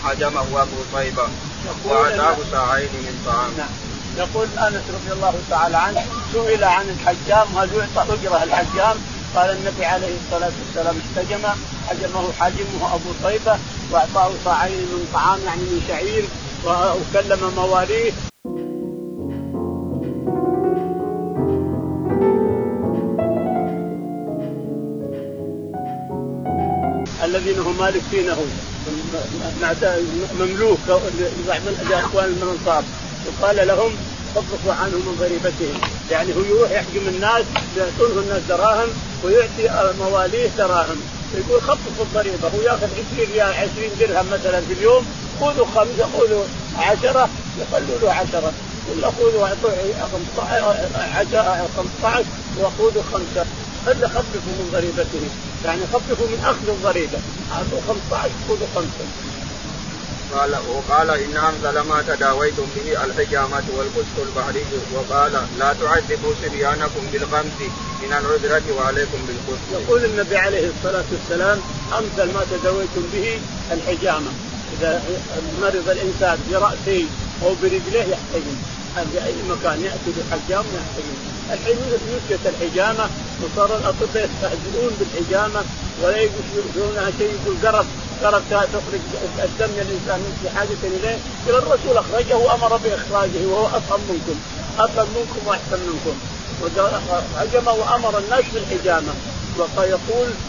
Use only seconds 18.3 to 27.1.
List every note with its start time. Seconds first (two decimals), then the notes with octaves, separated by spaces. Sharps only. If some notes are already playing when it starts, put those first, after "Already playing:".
18.45 D#3 F#3 B3 F4
18.81 D#3 F#3 B3
19.17 F2 C#3 F#3 A#3 C#4
19.53 F2 C#3 F#3 A#3 C#4 F4
19.90 C3 D#3 F#3 B3 E4
20.27 C3 D#3 F#3 B3 E4 F#4
20.35 F4
20.45 F#4
20.53 G4
20.63 D3 F3 G#3 F#4
20.99 D3 F3 G#3
21.35 F2 C3 D#3 G4
21.73 F2 C3 D#3
22.05 F#4
22.09 A#2 G3 B3 G4
22.21 A4
22.34 G#4
22.45 A#2 G3 B3 B4
22.82 A#2 F3 A3 C#4 E4
23.18 A#2 F3 A3 C#4 E4 E5
23.37 E5
23.46 F#5
23.54 D3 F3 A3 F5
23.91 D3 F3 A3
24.27 C#3 E3 A3 D4 D#5
24.64 C#3 E3 A3 D4
25.01 G#2 E3 G#3 C4 C#5
25.36 G#2 E3 G#3 C4
25.73 E2 C#3 F#3 F#5
26.09 E2 C#3 F#3
26.45 F2 C#3 E3 G3 C4 F#5
26.58 G5
26.70 F#5
26.83 C#3 E3 G3 C4 F5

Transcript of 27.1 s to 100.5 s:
الذين هم مالكينه مملوك لإخوان الانصار وقال لهم خففوا عنه من ضريبتهم يعني هو يروح يحجم الناس يعطونه الناس دراهم ويعطي مواليه دراهم. يقول خففوا الضريبة. هو ياخذ 20 ريال 20 درهم مثلا في اليوم خذوا خمسة خذوا عشرة يخلوا له عشره ولا خذوا 15 15 وخذوا خمسة. هذا خففوا من ضريبتهم يعني خففوا من أخذ الضريبه أعطوا 15 خذوا خمسة. قال وقال إن أنزل ما تداويتم به الحجامة والقسط البحري وقال لا تعذبوا سريانكم بالخمس من العذرة وعليكم بالقسط. يقول النبي عليه الصلاة والسلام أمثل ما تداويتم به الحجامة. إذا مرض الإنسان برأسه أو برجليه يحتجم. في أي مكان يأتي بحجام يحتجم الحين نسيت الحجامة وصار الأطباء يستهزئون بالحجامة ولا يقولونها شيء يقول قرب قرب تخرج الدم من الإنسان في حاجة إليه. إلى الرسول أخرجه وأمر بإخراجه وهو أفهم منكم أفهم منكم وأحسن منكم. هجم وأمر الناس بالحجامة. ويقول